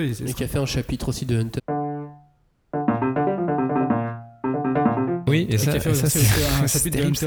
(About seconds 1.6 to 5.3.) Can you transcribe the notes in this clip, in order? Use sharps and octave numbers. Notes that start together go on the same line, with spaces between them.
D3
D3
A#2
C3
D3
G3
F3
D3
C3
D3
C3
D3
A#2
C3
D3
C3
D3
A#2
C3
F3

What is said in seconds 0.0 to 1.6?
est-ce Et qui a fait un chapitre aussi de Hunter.